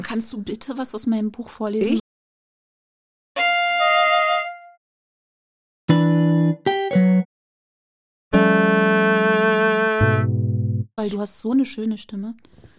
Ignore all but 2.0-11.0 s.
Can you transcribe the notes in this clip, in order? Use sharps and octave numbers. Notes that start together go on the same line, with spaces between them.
F5
D#5
E3 D4 B4
G4 G5
F#3 B4 C#5
F3 G3 A3 C#4
G#2 B2